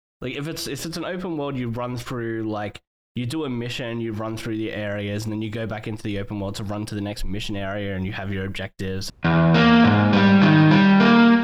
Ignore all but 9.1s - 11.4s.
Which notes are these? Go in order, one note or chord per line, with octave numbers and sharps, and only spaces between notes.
E2
A#3
G#2
G3
D#3
G3
A#3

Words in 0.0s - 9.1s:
Like if it's if it's an open world, you run through like you do a mission, you run through the areas, and then you go back into the open world to run to the next mission area, and you have your objectives.